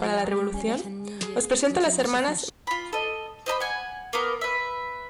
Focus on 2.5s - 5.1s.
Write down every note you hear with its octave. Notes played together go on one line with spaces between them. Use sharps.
F4 B5
A4 D#5
C5 D#5 A#5 B5
F#5 G#5
A#3 B3 A#4
B4 E5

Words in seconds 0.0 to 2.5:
para la revolución, os presento a las hermanas